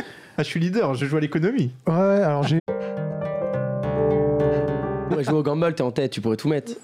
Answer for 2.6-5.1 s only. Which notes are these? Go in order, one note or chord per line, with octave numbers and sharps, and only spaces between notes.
G3 A#4 C5
D#3
D#5
G3 D5
C#5
C5 D5
C3 C5 D5
D2
G4 A4
G3
C#2 G4 A4
G4
C#2
G4